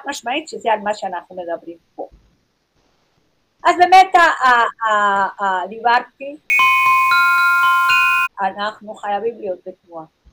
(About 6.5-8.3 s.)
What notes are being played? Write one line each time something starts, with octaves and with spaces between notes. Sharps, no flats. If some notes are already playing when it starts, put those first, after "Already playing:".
Already playing: C#7 D#7
C6
C6
F6
F6
C6
F#6 D#7 F7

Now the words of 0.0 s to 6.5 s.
משמעית שזה על מה שאנחנו מדברים פה. אז באמת דיברתי,